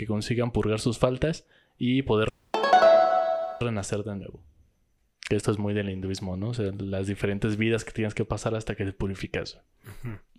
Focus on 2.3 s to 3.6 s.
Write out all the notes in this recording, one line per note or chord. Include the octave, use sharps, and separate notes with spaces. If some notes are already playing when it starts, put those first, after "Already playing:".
A4
C#5
F#5
E5